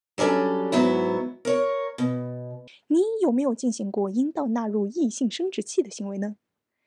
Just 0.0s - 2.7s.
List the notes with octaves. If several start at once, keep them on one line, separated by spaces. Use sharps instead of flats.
F#3 G3 C#4 D4 A4
G#2 F#3 B3 E4
A#4 C#5
B2